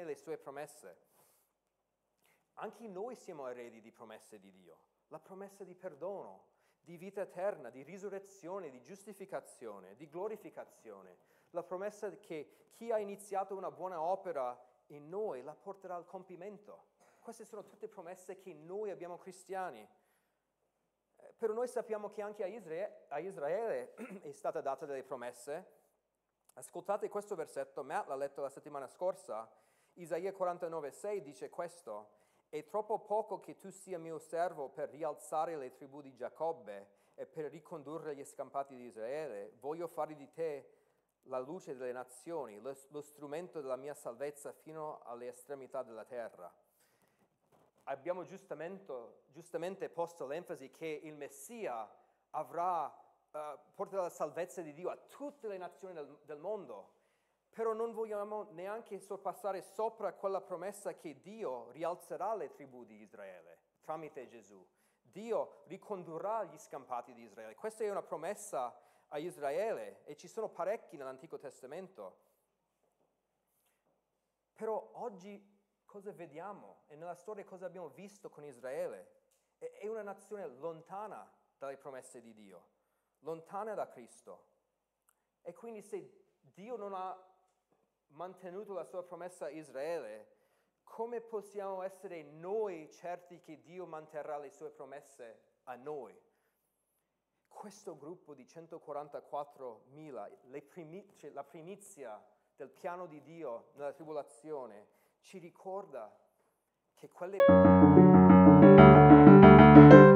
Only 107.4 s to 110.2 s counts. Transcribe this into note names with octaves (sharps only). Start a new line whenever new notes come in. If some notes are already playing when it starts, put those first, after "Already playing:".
Already playing: C#5
F#2
F#2
D3
F#3
F#2
F#2
D3
G3 C#5
D2
D2
D3
G3
D2
D2
D3
G3 C5